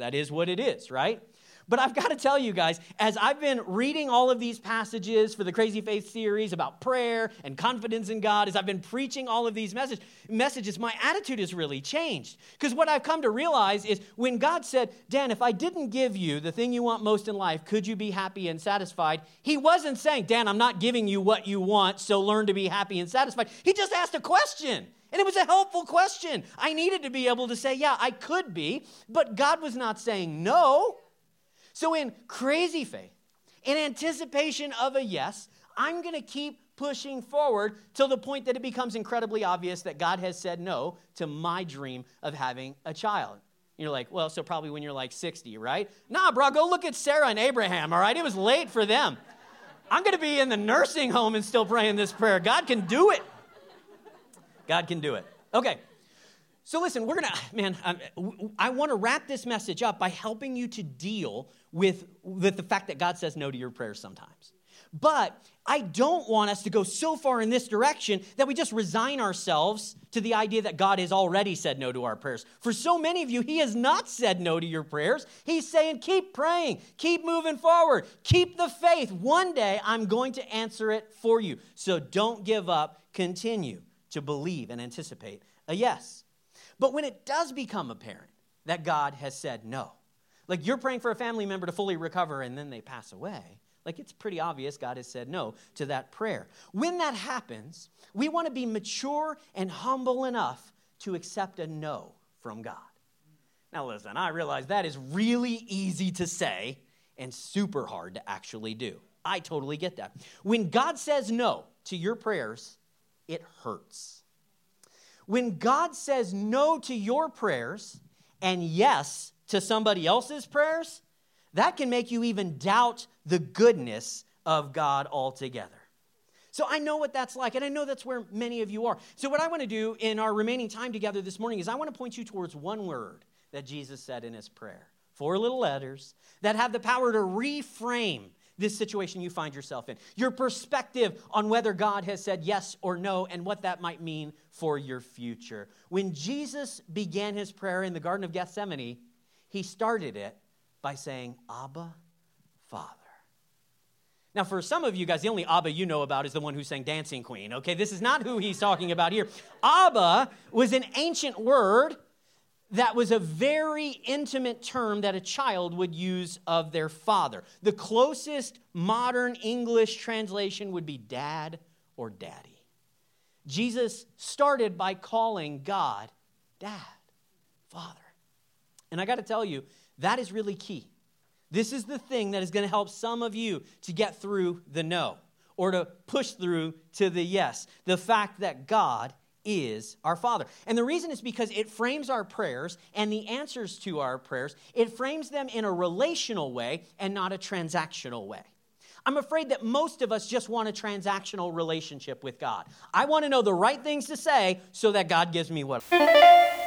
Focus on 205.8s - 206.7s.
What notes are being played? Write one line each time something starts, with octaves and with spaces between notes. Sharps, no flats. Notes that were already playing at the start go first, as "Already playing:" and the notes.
F4
D4
E5
D5
F5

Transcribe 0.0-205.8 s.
That is what it is, right? But I've got to tell you guys, as I've been reading all of these passages for the Crazy Faith series about prayer and confidence in God, as I've been preaching all of these message, messages, my attitude has really changed. Because what I've come to realize is when God said, Dan, if I didn't give you the thing you want most in life, could you be happy and satisfied? He wasn't saying, Dan, I'm not giving you what you want, so learn to be happy and satisfied. He just asked a question. And it was a helpful question. I needed to be able to say, yeah, I could be, but God was not saying no. So, in crazy faith, in anticipation of a yes, I'm going to keep pushing forward till the point that it becomes incredibly obvious that God has said no to my dream of having a child. You're like, well, so probably when you're like 60, right? Nah, bro, go look at Sarah and Abraham, all right? It was late for them. I'm going to be in the nursing home and still praying this prayer. God can do it. God can do it. Okay, so, listen, we're going to, man, um, I want to wrap this message up by helping you to deal with, with the fact that God says no to your prayers sometimes. But I don't want us to go so far in this direction that we just resign ourselves to the idea that God has already said no to our prayers. For so many of you, He has not said no to your prayers. He's saying, keep praying, keep moving forward, keep the faith. One day I'm going to answer it for you. So don't give up, continue to believe and anticipate a yes. But when it does become apparent that God has said no, like you're praying for a family member to fully recover and then they pass away, like it's pretty obvious God has said no to that prayer. When that happens, we want to be mature and humble enough to accept a no from God. Now, listen, I realize that is really easy to say and super hard to actually do. I totally get that. When God says no to your prayers, it hurts. When God says no to your prayers and yes to somebody else's prayers, that can make you even doubt the goodness of God altogether. So I know what that's like, and I know that's where many of you are. So, what I want to do in our remaining time together this morning is I want to point you towards one word that Jesus said in his prayer. Four little letters that have the power to reframe this situation you find yourself in, your perspective on whether God has said yes or no, and what that might mean for your future. When Jesus began his prayer in the Garden of Gethsemane, he started it by saying, Abba, Father. Now, for some of you guys, the only Abba you know about is the one who sang Dancing Queen, okay? This is not who he's talking about here. Abba was an ancient word that was a very intimate term that a child would use of their father. The closest modern English translation would be dad or daddy. Jesus started by calling God dad, father. And I got to tell you, that is really key. This is the thing that is going to help some of you to get through the no or to push through to the yes. The fact that God is our Father. And the reason is because it frames our prayers and the answers to our prayers, it frames them in a relational way and not a transactional way. I'm afraid that most of us just want a transactional relationship with God. I want to know the right things to say so that God gives me what